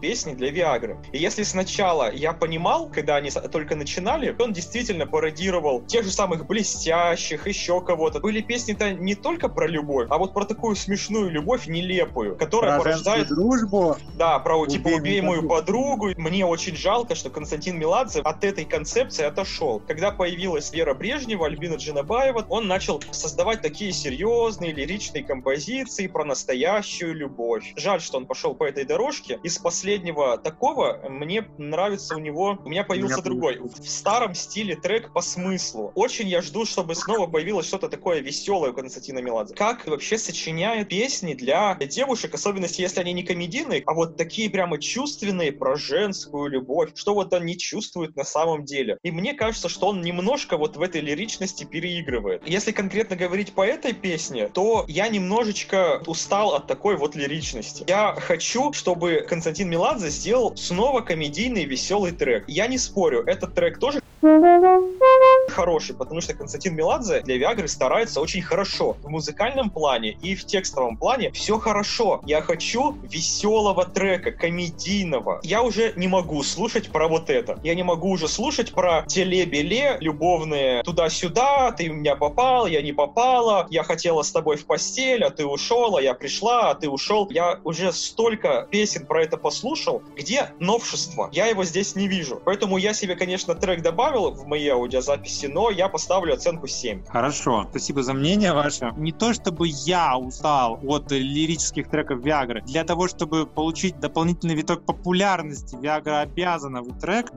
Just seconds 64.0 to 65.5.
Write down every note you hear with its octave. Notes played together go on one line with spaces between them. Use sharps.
D#4
F4
F#4
C5
C5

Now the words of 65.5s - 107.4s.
хороший, потому что Константин Меладзе для Виагры старается очень хорошо. В музыкальном плане и в текстовом плане все хорошо. Я хочу веселого трека, комедийного. Я уже не могу слушать про вот это. Я не могу уже слушать про теле-беле, любовные туда-сюда, ты меня попал, я не попала, я хотела с тобой в постель, а ты ушел, а я пришла, а ты ушел. Я уже столько песен про это послушал. Где новшество? Я его здесь не вижу. Поэтому я себе, конечно, трек добавил в мои аудиозаписи, но я поставлю оценку 7. Хорошо, спасибо за мнение ваше. Не то чтобы я устал от лирических треков Виагры. Для того, чтобы получить дополнительный виток популярности, Виагра обязана в трек